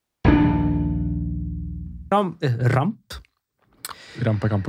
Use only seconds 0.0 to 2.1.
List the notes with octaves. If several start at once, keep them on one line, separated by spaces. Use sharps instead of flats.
A#1 D#2 F3 D4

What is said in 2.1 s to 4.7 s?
ram, eh, ramp. Rampe, kamp